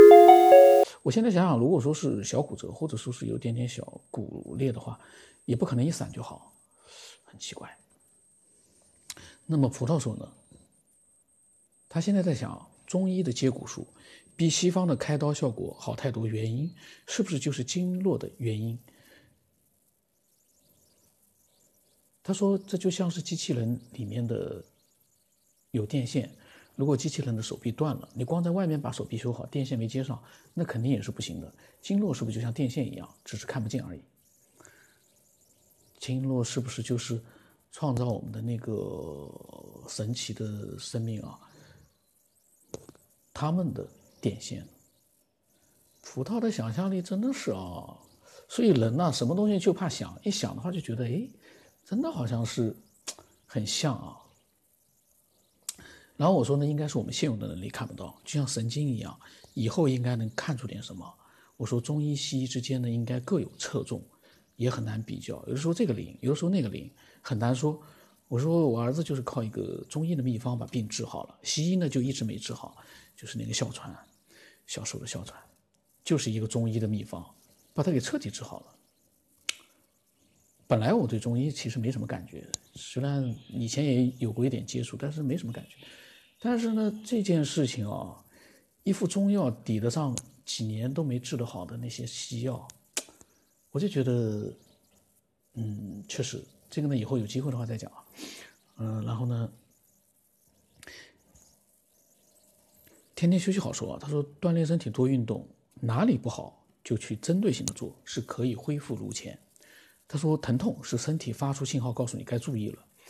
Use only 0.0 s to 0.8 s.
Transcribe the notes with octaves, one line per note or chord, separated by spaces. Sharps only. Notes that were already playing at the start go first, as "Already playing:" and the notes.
Already playing: F4 G#4
F5
F#5
C#5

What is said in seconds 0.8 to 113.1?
我现在想想，如果说是小骨折或者说是有点点小骨裂的话，也不可能一闪就好，很奇怪。那么葡萄说呢，他现在在想中医的接骨术比西方的开刀效果好太多，原因是不是就是经络的原因？他说：“这就像是机器人里面的有电线，如果机器人的手臂断了，你光在外面把手臂修好，电线没接上，那肯定也是不行的。经络是不是就像电线一样，只是看不见而已？经络是不是就是创造我们的那个神奇的生命啊？他们的电线？葡萄的想象力真的是啊！所以人呢，什么东西就怕想，一想的话就觉得哎。”真的好像是很像啊，然后我说呢，应该是我们现有的能力看不到，就像神经一样，以后应该能看出点什么。我说中医西医之间呢，应该各有侧重，也很难比较。有的时候这个灵，有的时候那个灵，很难说。我说我儿子就是靠一个中医的秘方把病治好了，西医呢就一直没治好，就是那个哮喘，小时候的哮喘，就是一个中医的秘方把他给彻底治好了。本来我对中医其实没什么感觉，虽然以前也有过一点接触，但是没什么感觉。但是呢，这件事情啊，一副中药抵得上几年都没治得好的那些西药，我就觉得，嗯，确实这个呢，以后有机会的话再讲啊。嗯，然后呢，天天休息好说啊。他说锻炼身体多运动，哪里不好就去针对性的做，是可以恢复如前。他说：“疼痛是身体发出信号，告诉你该注意了，